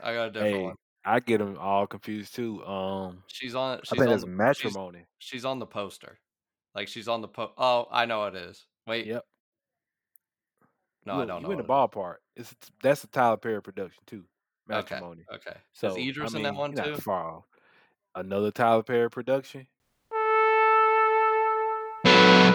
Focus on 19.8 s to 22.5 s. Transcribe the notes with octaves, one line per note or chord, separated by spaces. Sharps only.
A4
F#3 A4 B4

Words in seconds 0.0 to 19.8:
I got a different hey, one. I get them all confused too. Um, she's on. She's I think on it's matrimony. She's, she's, on the poster. Like she's on the po. Oh, I know it is. Wait. Yep. No, Look, I don't know. You in the ballpark? It's that's a Tyler Perry production too. Matrimony. Okay. okay. So is Idris I mean, in that one too? far off. Another Tyler Perry production.